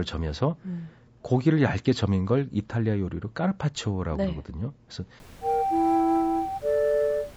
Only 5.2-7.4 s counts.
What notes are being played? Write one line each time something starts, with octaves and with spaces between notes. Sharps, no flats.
A#4 G5
E4
A4 D5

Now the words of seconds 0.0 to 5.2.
저며서 음. 고기를 얇게 저민 걸 이탈리아 요리로 까르파초라고 네. 하거든요. 그래서